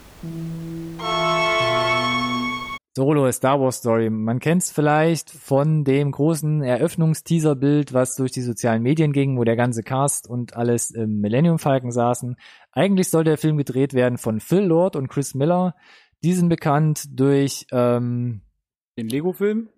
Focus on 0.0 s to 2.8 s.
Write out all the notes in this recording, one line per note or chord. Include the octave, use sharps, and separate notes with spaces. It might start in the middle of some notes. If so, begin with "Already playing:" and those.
E3
F4 A4 E5 C#6
B2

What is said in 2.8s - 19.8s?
Solo Star Wars Story. Man kennt es vielleicht von dem großen Eröffnungsteaser-Bild, was durch die sozialen Medien ging, wo der ganze Cast und alles im Millennium Falcon saßen. Eigentlich soll der Film gedreht werden von Phil Lord und Chris Miller. Die sind bekannt durch ähm, Den Lego-Film?